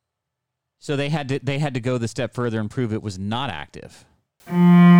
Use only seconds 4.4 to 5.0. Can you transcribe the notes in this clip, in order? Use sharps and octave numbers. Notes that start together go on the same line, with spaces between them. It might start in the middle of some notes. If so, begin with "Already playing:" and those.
F3